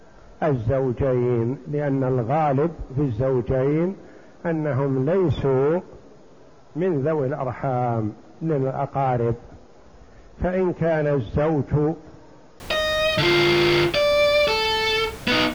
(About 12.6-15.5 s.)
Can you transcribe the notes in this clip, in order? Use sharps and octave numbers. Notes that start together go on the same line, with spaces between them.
D#5
D3 F4
D5
A4
B3 D#4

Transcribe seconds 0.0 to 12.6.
الزوجين لأن الغالب في الزوجين أنهم ليسوا من ذوي الأرحام من الأقارب. فإن كان الزوج